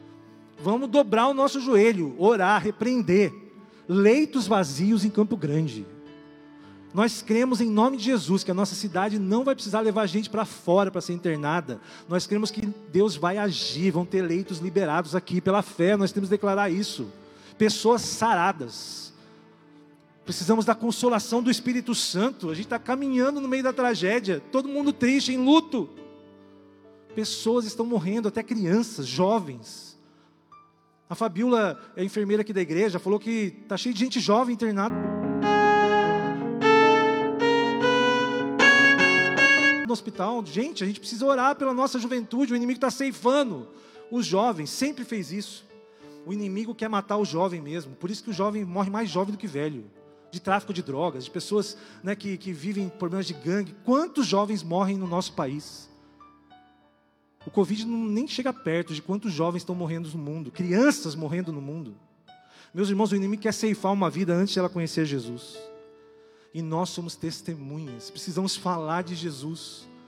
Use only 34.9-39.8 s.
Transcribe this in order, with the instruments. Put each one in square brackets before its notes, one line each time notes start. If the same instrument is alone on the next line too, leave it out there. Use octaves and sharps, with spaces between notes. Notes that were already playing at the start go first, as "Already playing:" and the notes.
Already playing: [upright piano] F2 G#3
G#3
C#3
[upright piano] G#3 [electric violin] G#4
[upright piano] G#3
G#3
E3
C#3
A#3
[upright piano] C#3 [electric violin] A4
[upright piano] D#4
C#3
C#3
[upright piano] C#3 [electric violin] A#4
[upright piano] A#3
[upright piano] C#3 [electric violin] B4
[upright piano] B3
C#3
C#3
[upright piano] B3 [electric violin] C#5
[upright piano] C#3
[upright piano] F#3 [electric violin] C#5
[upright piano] C#3
[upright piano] D4 [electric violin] C#5
[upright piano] D4